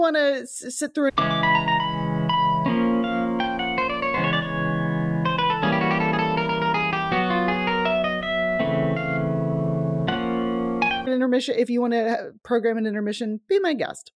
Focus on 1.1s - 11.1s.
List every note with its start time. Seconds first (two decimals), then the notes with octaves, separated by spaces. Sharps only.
1.18 C#3 E3 G#3 C#4 D6
1.31 D6
1.43 B5
1.55 A#5
1.68 A#5
1.80 B5
2.29 B5
2.66 F3 A#3 C#4
3.04 F5
3.40 G5
3.59 F#5
3.78 C5
3.90 D5
4.02 C#5
4.14 C#3 E3 G#3 B3 C5
4.24 C#5
4.33 D5
4.42 C#5
5.25 C5
5.38 B4
5.50 A4
5.63 E3 G3 A#3 C#4 G#4
5.72 G4
5.81 F#4
5.91 G4
6.00 A4
6.13 G#4
6.19 A4
6.37 A#4
6.49 A#4
6.62 A#4
6.74 G#4
6.93 G4
7.12 F#3 B3 F#4
7.30 F4
7.48 G#4
7.67 A#4
7.85 E5
8.04 D#5
8.23 E5
8.60 C#3 E3 A3 C4
8.97 F5
10.08 F3 A#3 C#4 F#5
10.82 G#5
10.91 G5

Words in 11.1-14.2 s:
an intermission, if you want to program an intermission, be my guest.